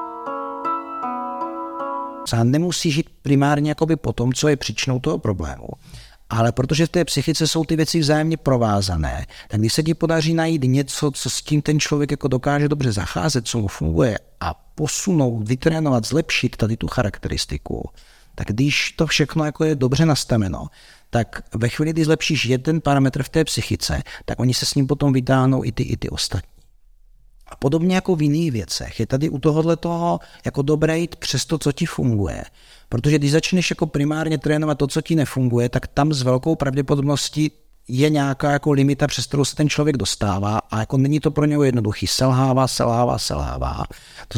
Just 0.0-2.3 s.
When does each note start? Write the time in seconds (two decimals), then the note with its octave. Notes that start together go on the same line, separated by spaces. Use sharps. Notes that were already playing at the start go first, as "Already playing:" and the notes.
Already playing: A#3 E4
0.26 C#4
0.65 E4 E5
1.03 B3
1.41 E4
1.79 C#4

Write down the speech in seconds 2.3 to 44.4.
A nemusí žít primárně jakoby po tom, co je příčinou toho problému. Ale protože v té psychice jsou ty věci vzájemně provázané, tak když se ti podaří najít něco, co s tím ten člověk jako dokáže dobře zacházet, co mu funguje a posunout, vytrénovat, zlepšit tady tu charakteristiku, tak když to všechno jako je dobře nastaveno, tak ve chvíli, kdy zlepšíš jeden parametr v té psychice, tak oni se s ním potom vytáhnou i ty, i ty ostatní. A podobně jako v jiných věcech je tady u tohohle toho jako dobré jít přes to, co ti funguje. Protože když začneš jako primárně trénovat to, co ti nefunguje, tak tam s velkou pravděpodobností je nějaká jako limita, přes kterou se ten člověk dostává a jako není to pro něho jednoduchý. Selhává, selhává, selhává. To